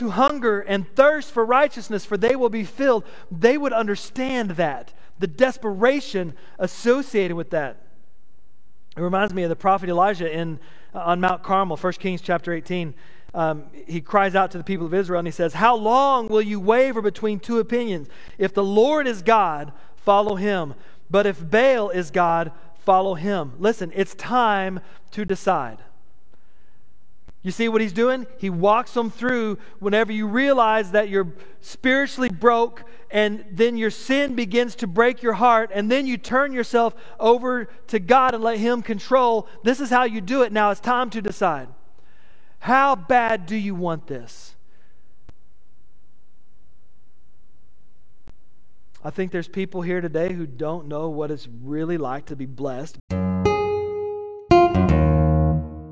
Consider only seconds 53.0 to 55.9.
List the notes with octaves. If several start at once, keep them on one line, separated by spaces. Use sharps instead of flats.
F#2
G#4
F4
F#2
D#2